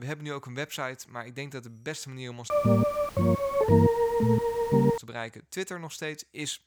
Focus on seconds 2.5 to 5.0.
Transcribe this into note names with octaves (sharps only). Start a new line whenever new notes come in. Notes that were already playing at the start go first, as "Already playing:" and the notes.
Already playing: D5
A2 G3 A#3
G2 F3 A#3 C#5
A4
G2 E3 A#3 A#4
A#2 A3
C#3 G3 A#3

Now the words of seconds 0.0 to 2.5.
We hebben nu ook een website, maar ik denk dat de beste manier om ons